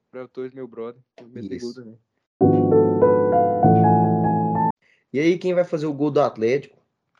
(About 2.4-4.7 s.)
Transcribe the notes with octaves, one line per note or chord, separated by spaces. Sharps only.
G#1 G#2 F3 B3 D4 F#4
A4
B4
F5
A1 A2 F3 F#5
G#5
G#5
G#5
A5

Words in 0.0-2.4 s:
Gabriel Torres, meu brother. Vou Isso. também.